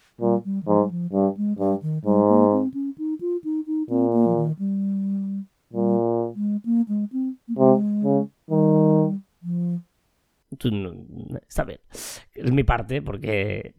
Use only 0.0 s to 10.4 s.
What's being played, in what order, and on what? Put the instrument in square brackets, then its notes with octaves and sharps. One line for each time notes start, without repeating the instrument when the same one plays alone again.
[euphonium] A#2 [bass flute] G3
[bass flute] G3
D#3
[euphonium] G#2 [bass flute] F3
[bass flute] G3
F3
[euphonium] G2 [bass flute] G3
[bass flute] G#3
[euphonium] G2 [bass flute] G3
[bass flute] D#3
[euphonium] G#2 [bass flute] G3
[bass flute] A#3
C4
C#4
D#4
F4
D#4
D#4
[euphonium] A#2 [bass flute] C4
[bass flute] A#3
F3
D#3
G3
[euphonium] A#2 [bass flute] G3
[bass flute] G#3
A#3
G#3
C4
A#3
[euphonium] C3 [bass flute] G#3
[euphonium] C#3
[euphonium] D#3 [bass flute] G3
[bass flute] F3